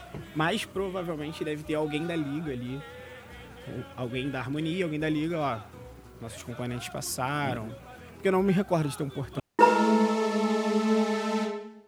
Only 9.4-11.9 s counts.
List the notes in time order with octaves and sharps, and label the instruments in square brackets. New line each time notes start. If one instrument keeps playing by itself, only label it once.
[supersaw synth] G#3 A3 A4 [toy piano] E4 B4 A#5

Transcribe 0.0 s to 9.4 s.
Mas provavelmente deve ter alguém da liga ali. Alguém da harmonia, alguém da liga, ó. Nossos componentes passaram. Porque eu não me recordo de ter um portão.